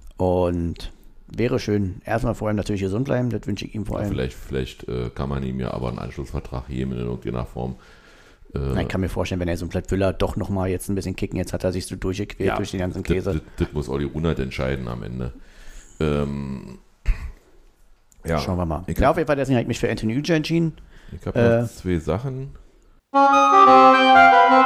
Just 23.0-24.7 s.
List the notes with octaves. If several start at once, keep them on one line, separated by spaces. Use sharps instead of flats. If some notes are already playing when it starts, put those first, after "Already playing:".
C#4
D#6
G4
C4
G5
F5
B4
C4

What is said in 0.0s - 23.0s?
Und wäre schön. Erstmal vor allem natürlich gesund bleiben, das wünsche ich ihm vor ja allem. vielleicht vielleicht äh, kann man ihm ja aber einen Anschlussvertrag geben in irgendeiner Form. Äh, Ich kann mir vorstellen, wenn er so ein Blatt will, er doch nochmal jetzt ein bisschen kicken. Jetzt hat er sich so durchgequält durch den ganzen Käse. das, das muss Olli Runert entscheiden am Ende. Ähm, ja, Schauen wir mal. Ich ja, habe auf jeden Fall, deswegen habe ich mich für Anthony Uja entschieden. ich hab äh, zwei Sachen.